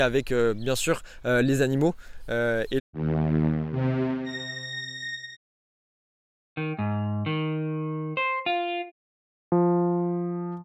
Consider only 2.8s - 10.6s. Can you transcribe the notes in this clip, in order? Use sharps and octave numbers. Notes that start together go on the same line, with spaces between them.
D#2
C3
A#6
D#3
G#2
D#3
C5
F4
F3